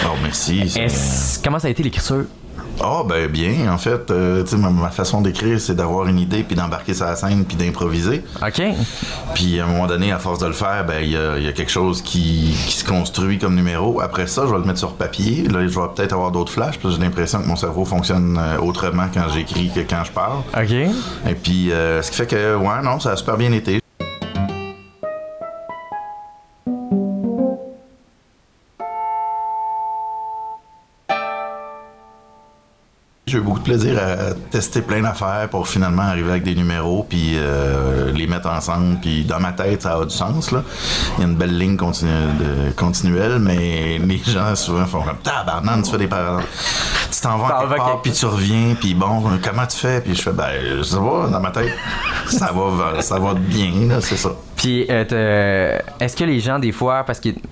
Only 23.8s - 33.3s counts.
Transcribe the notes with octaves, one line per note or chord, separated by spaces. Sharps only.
C#5
A3
G2
G4
D#5
E5
B5
G#5
B3
G3
A#3
C4
A4 F5
A3 D5 E5 G5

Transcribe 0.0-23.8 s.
Oh, merci. comment ça a été l'écriture? Ah ben bien, en fait, euh, tu sais, ma, ma façon d'écrire, c'est d'avoir une idée, puis d'embarquer sur la scène, puis d'improviser. OK. Puis à un moment donné, à force de le faire, ben il y a, il y a quelque chose qui, qui se construit comme numéro. Après ça, je vais le mettre sur papier. Là, je vais peut-être avoir d'autres flashs, parce que j'ai l'impression que mon cerveau fonctionne euh, autrement quand j'écris que quand je parle. OK. Et puis, euh, ce qui fait que, ouais, non, ça a super bien été.